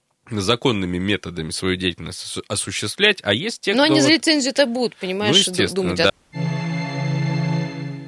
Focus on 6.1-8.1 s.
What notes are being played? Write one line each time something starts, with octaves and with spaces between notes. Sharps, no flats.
C#3 E3 A5 C7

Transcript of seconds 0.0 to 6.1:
законными методами свою деятельность осуществлять, а есть те, Но кто... они за лицензию-то будут, понимаешь, ну, естественно, думать, а да.